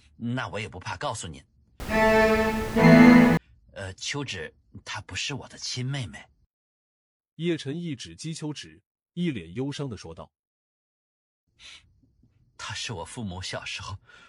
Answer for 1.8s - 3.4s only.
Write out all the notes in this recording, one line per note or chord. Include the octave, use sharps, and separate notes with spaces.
A3 A4
A#2 E3 A3 B3 C7